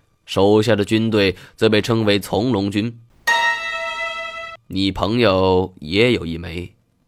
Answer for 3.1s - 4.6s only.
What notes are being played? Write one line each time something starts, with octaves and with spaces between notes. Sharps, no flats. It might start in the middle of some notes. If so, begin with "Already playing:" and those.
E5 A#5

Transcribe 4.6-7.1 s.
你朋友也有一枚。”